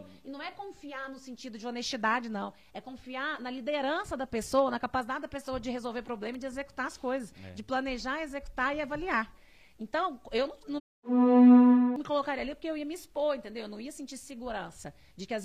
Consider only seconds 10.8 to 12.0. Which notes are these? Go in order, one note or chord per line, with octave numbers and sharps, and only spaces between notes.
B3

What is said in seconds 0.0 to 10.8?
No... E não é confiar no sentido de honestidade, não. É confiar na liderança da pessoa, na capacidade da pessoa de resolver problema e de executar as coisas. É. De planejar, executar e avaliar. Então, eu não, não,